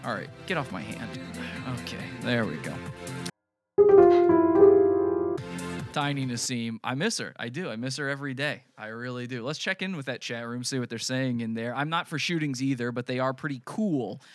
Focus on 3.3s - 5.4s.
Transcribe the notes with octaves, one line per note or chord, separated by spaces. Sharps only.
G#4
G4
F4
E4
G4
G#4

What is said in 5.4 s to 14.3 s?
Tiny Nasim. I miss her. I do. I miss her every day. I really do. Let's check in with that chat room, see what they're saying in there. I'm not for shootings either, but they are pretty cool,